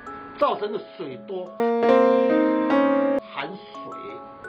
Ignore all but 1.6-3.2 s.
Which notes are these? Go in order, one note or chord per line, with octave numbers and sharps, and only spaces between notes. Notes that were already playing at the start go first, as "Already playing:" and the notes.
Already playing: A#3
A#3
C4
D#4
C#4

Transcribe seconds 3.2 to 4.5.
寒水。